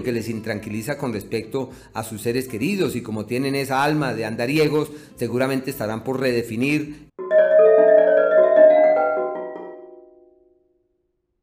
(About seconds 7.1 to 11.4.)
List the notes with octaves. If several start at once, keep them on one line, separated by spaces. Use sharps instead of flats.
F#4
D#5
C#5 D5
D#5
A4
E5
D4 E5
D#5
D4 D5
C#5
B4 D5
D#5
F#4
E5
D4 D#5
F5
D4
F#5
B4 G5
F#4
F4
F4